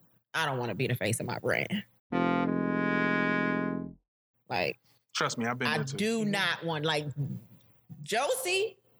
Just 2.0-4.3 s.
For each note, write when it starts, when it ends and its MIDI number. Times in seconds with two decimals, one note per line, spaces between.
2.12 3.92 29
2.12 2.42 53
2.46 3.91 56